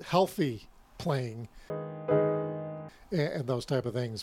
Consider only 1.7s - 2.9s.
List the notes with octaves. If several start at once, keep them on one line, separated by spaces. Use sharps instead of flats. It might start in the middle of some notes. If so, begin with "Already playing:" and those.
Already playing: D#3 G#3 D#4 G#4 B4
D#3 G#3 D#4 G#4 B4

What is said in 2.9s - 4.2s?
and, and those type of things.